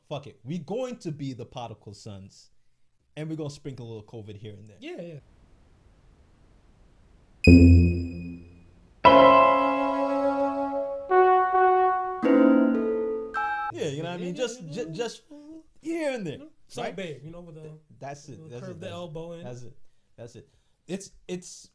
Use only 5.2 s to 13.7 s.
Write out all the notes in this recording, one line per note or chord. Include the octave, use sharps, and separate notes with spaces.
F2 D#7
C#4 C5 E5 F5 B5 C6
F#4
F#4
A#3 C#4 D#4 E4 B4 C5
A4
G#5 E6 G6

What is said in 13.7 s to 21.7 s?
yeah. You know what I mean? yeah, just, yeah. just here and there. So right? babe, you know with the That's it. That's curve it. the That's it. elbow in. That's it. That's it. It's it's